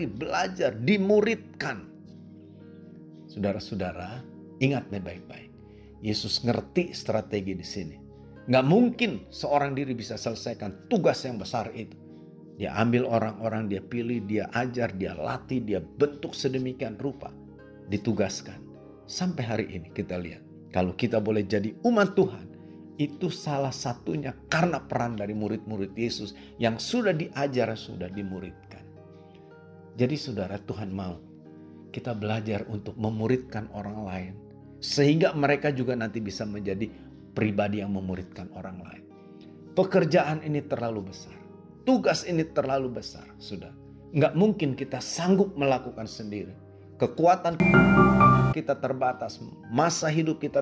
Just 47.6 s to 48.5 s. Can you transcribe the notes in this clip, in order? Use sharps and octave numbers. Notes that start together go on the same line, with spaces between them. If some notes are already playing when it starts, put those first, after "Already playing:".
Already playing: C2 F3 C7 D7
C2 F6
C2 D6
C3 D6